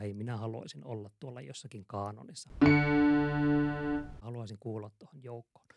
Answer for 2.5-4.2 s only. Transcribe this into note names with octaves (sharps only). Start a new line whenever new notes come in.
D3 C#7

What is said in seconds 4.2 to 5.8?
haluaisin kuulla tuohon joukkoon,